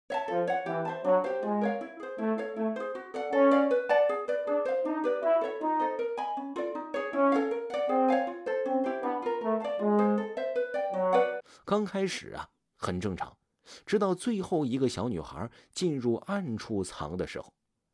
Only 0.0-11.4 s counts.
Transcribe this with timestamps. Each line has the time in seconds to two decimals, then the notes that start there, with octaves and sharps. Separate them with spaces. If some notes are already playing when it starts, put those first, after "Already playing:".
0.10 C#5 E5 A5
0.28 F3 A4
0.47 C#5 F#5
0.66 E3 G4
0.85 C5 E5 A5
1.04 F#3 D4
1.24 G4 C5 F5
1.42 G#3 F4
1.61 A#4 C#5 F5
1.81 E4
2.00 G#4 C5
2.18 A3 E4
2.38 A4 C#5 F5
2.56 A3 E4
2.76 G#4 C5
2.95 F#4
3.14 A4 D5 F#5
3.32 C#4 A4
3.51 D5 F5
3.71 B4
3.89 D5 F#5 A5
4.09 G#4
4.28 B4 D5
4.47 D4 G#4
4.65 C5 F5
4.85 D4 D#4
5.04 G4 B4 D5
5.22 E4 F#4
5.41 A4 C#5 E5
5.61 D#4 F4
5.80 A4 C5 D#5
5.99 A#4
6.17 D#5 G#5 B5
6.37 C#4
6.56 F4 A4 D5
6.75 D#4
6.94 G#4 C#5
7.13 C#4 E4
7.32 A4 C#5 F5
7.51 A#4
7.70 D5 F#5
7.89 C4 G#4
8.08 C#5 F5 G#5
8.27 F4
8.46 A4 C5
8.66 C4 C#4
8.84 E4 G4 C5
9.03 B3 D4
9.22 F4 A#4
9.41 A3 A#4
9.60 D5 F5 A5
9.79 G#3 F4
9.99 G#4 C5
10.18 A4
10.37 C5 E5
10.56 B4
10.74 D5 G5
10.93 F#3 F#4
11.13 B4 D5 F#5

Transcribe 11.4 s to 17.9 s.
刚开始啊，很正常。直到最后一个小女孩进入暗处藏的时候，